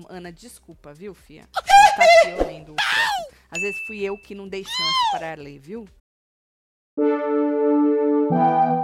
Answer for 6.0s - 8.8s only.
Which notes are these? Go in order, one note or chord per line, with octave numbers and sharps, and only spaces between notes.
D4 A4
E3 B3 G5